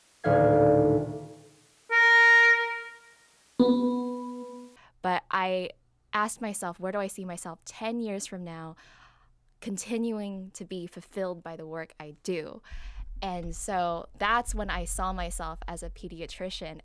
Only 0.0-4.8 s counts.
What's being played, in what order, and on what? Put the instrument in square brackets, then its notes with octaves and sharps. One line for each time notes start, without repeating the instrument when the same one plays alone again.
[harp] D#1 D2 A2 F5 G#6
[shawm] A#4
[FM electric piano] B3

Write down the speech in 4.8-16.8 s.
But I asked myself, where do I see myself ten years from now? Continuing to be fulfilled by the work I do. And so that's when I saw myself as a pediatrician.